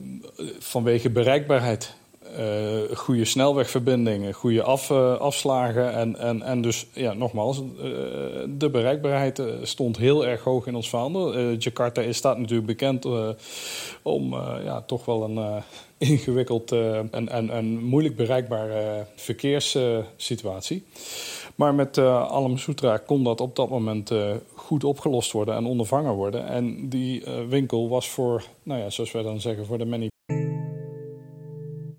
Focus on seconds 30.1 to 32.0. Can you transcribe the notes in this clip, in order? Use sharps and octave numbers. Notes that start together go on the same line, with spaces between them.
C3 D#3 A4